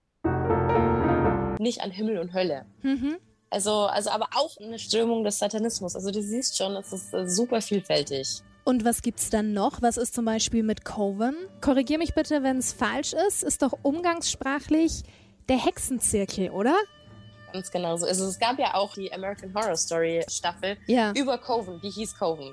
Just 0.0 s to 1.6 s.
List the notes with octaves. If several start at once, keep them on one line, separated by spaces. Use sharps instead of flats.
F1 D#4 F#4
A#4
F1 F4 A4
A#4
D#2 F4 A4
C#3 D#4
F4
C2 F4 A4